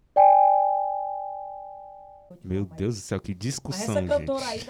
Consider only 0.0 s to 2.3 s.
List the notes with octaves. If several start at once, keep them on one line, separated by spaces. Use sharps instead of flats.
D5 G5 G#5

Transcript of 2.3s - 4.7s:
Meu Forró, mas- Deus do céu, que Mas discussão, essa cantora gente.